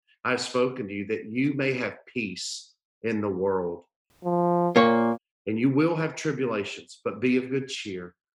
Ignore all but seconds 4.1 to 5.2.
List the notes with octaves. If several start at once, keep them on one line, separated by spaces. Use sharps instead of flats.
F3
A#2 A#3 C#5